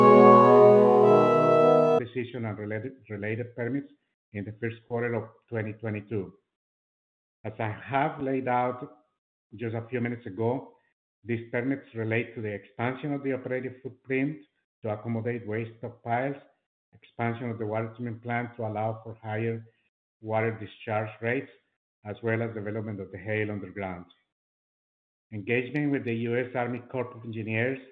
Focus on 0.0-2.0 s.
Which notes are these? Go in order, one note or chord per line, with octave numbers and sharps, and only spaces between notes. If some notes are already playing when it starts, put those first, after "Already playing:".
Already playing: B2 G#3 C#5
B3
G#3
B2
D#3 E5
D#3
B3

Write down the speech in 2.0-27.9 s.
decision and related permits in the first quarter of 2022. As I have laid out just a few minutes ago, these permits relate to the expansion of the operating footprint to accommodate waste stockpiles, expansion of the water treatment plant to allow for higher water discharge rates, as well as development of the Haile Underground. Engagement with the U.S. Army Corps of Engineers